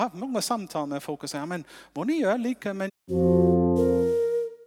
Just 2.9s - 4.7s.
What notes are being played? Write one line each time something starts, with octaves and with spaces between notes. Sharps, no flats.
F2 F3 F#4
A#4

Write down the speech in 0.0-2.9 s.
haft många samtal med folk och säger, men vad ni gör lika med